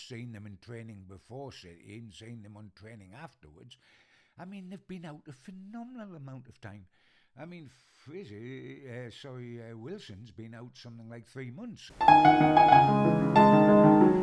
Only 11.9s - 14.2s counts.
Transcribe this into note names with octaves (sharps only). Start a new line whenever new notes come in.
A5
D#3 G#5
D#3 F#5
D#3 F#5
D#4 G#5
F#5
C#3 G#5
G#3
E3
C#3
G#3 A5
D#3
G#3
D#3
F#3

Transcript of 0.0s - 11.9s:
Seeing them in training before City and seeing them on training afterwards. I mean, they've been out a phenomenal amount of time. I mean, Frizzy, uh, sorry, uh, Wilson's been out something like three months.